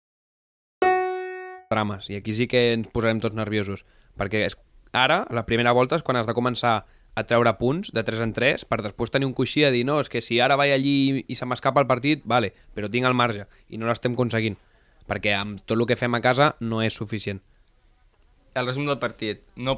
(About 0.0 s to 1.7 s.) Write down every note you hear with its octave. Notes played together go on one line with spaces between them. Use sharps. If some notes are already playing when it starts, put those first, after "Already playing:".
F#4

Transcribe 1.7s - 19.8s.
drames. I aquí sí que ens posarem tots nerviosos. Perquè és, ara, la primera volta és quan has de començar a treure punts de 3 en 3 per després tenir un coixí a dir no, és que si ara vaig allí i se m'escapa el partit, vale, però tinc el marge i no l'estem aconseguint perquè amb tot el que fem a casa no és suficient. El resum del partit. No